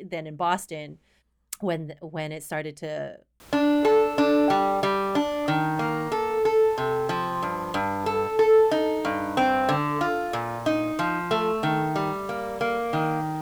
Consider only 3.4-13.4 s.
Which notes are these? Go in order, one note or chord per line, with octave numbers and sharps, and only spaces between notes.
D4
A4
D4
G3
G3
D4
D#3
A#3
A4
A4
C3
F3
G2
G2
A4
A4
D#4
G2
C4
D3
F4
A#2
D#4
F3
A3
D#3
G3
A#3
A#3
D#3